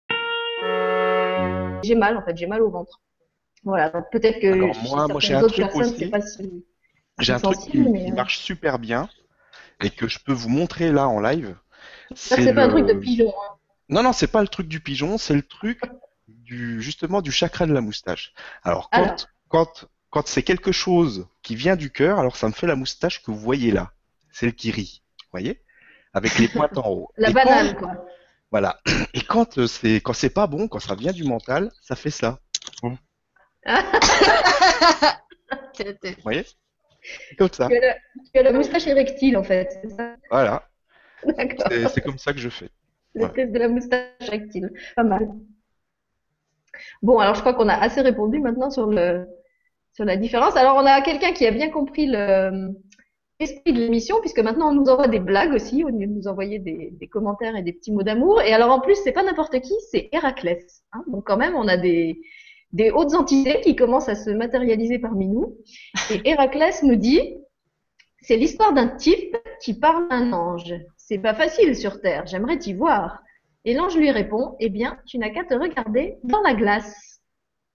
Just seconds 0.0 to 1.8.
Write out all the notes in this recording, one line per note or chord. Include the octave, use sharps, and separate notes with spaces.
A#4
F#3 A4
F#2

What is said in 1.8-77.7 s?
j'ai mal en fait, j'ai mal au ventre. Voilà, donc peut-être que Alors, moi- moi, j'ai un truc personnes, aussi. c'est pas si J'ai un truc qui, sensible, mais, qui euh, marche super bien et que je peux vous montrer là en live. ça, c'est pas un le- truc de pigeon. hein. Non, non, c'est pas le truc du pigeon, c'est le truc du justement du chakra de la moustache. Alors quand Alors. quand quand c'est quelque chose qui vient du cœur, alors ça me fait la moustache que vous voyez là, celle qui rit, vous voyez, avec les pointes en haut. La Et banane, quand- quoi. voilà. Et quand euh, c'est quand c'est pas bon, quand ça vient du mental, ça fait ça. Vous voyez? Comme ça. Tu as, la, tu as la moustache érectile, en fait. c'est ça? Voilà. D'accord. C'est comme ça que je fais. Le test de la moustache active. Pas mal. Bon, alors je crois qu'on a assez répondu maintenant sur le sur la différence. Alors on a quelqu'un qui a bien compris le l'esprit de l'émission, puisque maintenant on nous envoie des blagues aussi, on nous envoyer des, des commentaires et des petits mots d'amour. Et alors en plus, c'est pas n'importe qui, c'est Héraclès. Hein. Donc quand même, on a des des hautes entités qui commencent à se matérialiser parmi nous. Et Héraclès nous dit, c'est l'histoire d'un type qui parle à un ange. C'est pas facile sur Terre, j'aimerais t'y voir. Et l'ange lui répond, eh bien, tu n'as qu'à te regarder dans la glace.